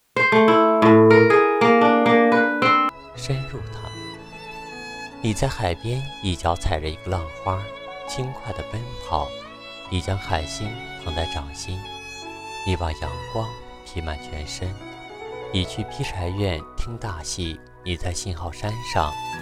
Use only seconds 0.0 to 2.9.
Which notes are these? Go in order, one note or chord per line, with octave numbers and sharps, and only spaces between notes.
C5
A3
E4
A2
A#4
G#4
A#3
D4
A#3
B4
C4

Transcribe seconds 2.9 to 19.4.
深入它。你在海边一脚踩着一个浪花。轻快的奔跑，你将海星捧在掌心，你把阳光披满全身。你去劈柴院听大戏，你在信号山上